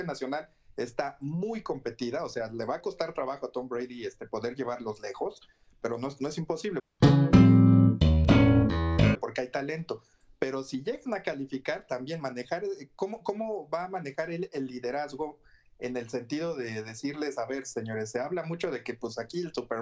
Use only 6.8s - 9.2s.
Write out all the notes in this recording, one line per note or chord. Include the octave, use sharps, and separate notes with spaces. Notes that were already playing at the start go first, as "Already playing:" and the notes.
C#3 E3
A2 F3 G3 C4
D#2
E1 A2 A#3 C#4
E2
G#1 A2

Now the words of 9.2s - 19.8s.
porque hay talento. Pero si llegan a calificar, también manejar, ¿cómo, cómo va a manejar el, liderazgo en el sentido de decirles, a ver, señores, se habla mucho de que pues aquí el Super